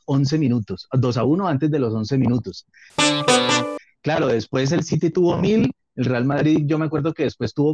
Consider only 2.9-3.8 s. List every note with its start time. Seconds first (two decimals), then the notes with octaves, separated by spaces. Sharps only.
2.99 D3 D4
3.28 B2 B3
3.49 D4